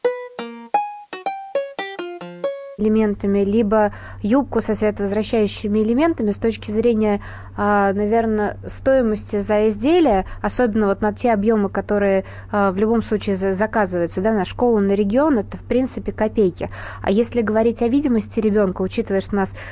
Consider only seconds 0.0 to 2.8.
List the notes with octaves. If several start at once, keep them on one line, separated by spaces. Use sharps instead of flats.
B4
A#3
G#5
F#4
G5
C#5
G4
F4
F3
C#5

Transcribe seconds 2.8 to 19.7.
элементами, либо юбку со световозвращающими элементами с точки зрения, а, наверное, стоимости за изделие, особенно вот на те объемы, которые а, в любом случае заказываются, да, на школу, на регион, это, в принципе, копейки. А если говорить о видимости ребенка, учитывая, что у нас,